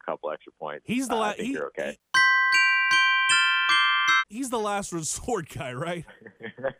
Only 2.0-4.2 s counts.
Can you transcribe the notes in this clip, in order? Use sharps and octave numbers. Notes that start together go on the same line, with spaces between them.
C6 G6 B6
G6 D7 F7
C6 G6 D7 G7
F6 A6 E7 G7
D6 G6 C7 G7
E6 G6 C7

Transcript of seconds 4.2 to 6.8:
he's the last resort guy, right?